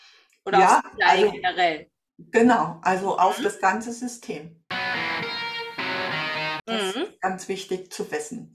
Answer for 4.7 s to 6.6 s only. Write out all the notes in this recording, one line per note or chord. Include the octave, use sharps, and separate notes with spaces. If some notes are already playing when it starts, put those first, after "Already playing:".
F#3 B3
E3 A#3
A#4
C3 F#3
D#3
D#3 D#4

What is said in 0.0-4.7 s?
Oder ja, also, generell. Genau, also auf mhm. das ganze System.